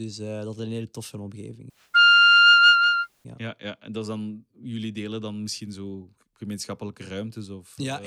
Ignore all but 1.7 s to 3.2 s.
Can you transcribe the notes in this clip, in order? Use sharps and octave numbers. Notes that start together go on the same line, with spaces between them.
F6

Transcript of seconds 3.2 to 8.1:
Ja. Ja, ja, en dat is dan, jullie delen dan misschien zo gemeenschappelijke ruimtes? Of, ja, uh...